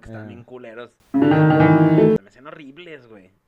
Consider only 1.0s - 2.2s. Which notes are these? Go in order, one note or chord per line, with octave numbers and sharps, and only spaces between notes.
C#3
D3
D#3
D#3
E3
A3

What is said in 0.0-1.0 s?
Que estaban Ah. bien culeros.